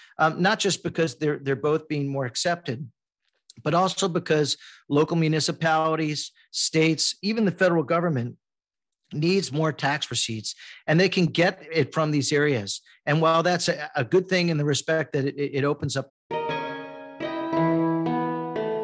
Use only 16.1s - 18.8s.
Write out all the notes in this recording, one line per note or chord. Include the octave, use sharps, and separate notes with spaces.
A#4 D#5
C#4 D#5 G#5 C#6
E4 D#5 G5
E3 E4
B3
A3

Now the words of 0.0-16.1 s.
Um, not just because they're they're both being more accepted, but also because local municipalities, states, even the federal government needs more tax receipts and they can get it from these areas. And while that's a, a good thing in the respect that it, it, opens up